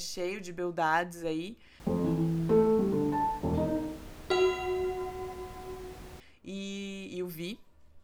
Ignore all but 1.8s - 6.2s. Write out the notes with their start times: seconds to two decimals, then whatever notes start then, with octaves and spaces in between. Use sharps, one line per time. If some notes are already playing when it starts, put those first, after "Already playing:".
1.87 F2
2.04 E3
2.49 A3
2.79 G3
2.92 D3
3.12 A5
3.43 E1
3.57 D#4
4.30 F#4 F#5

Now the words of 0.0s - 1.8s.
Cheio de beldades aí.